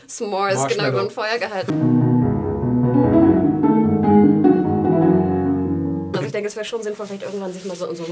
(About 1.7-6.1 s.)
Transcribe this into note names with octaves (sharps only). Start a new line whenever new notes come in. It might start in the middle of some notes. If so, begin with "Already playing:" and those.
Already playing: D#3 D#4
B2
B2
C#2
C#2
B2
B2 B3
C#4
C#2 D#4
E4
G#2 F#3 F#4
D#3
D#3 A3 A4
G#2
G#2 G#3 G#4
D#3
D#3 F#3 F#4
G#2
E3 F#4
E4
F#2 F#3 F#4
C#3
F#2
E3
F#2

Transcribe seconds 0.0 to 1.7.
S'mores, genau, über ein Feuer gehalten.